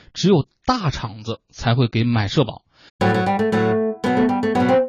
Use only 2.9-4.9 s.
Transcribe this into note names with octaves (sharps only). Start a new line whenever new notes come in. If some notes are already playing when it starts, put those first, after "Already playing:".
A2 F#3 G3
F#3
G3
A3
A2 F#3 A3
B2 F#3 B3
A3
G3
A3
F#3 B3
B2
C4